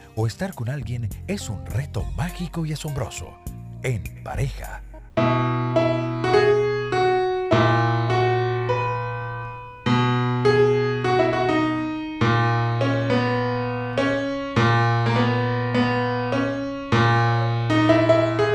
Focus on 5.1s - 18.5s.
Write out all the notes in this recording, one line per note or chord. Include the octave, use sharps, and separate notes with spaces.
B2 E4
E4
F#4
G#4
F#4
A#2 E4
F#4
B4
B2
G#4
F#4
E4
F#4
D#4
A#2
C#4
B3
C#4
A#2
A#3
B3
B3
C#4
A#2
D#4
E4
E4
G#4